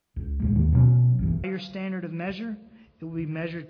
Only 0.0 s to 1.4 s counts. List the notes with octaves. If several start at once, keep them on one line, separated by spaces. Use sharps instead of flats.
C#2
E2 A2 G#3
D#2 D#3
B2 F#3 B3 C#4
B1 F#2 E3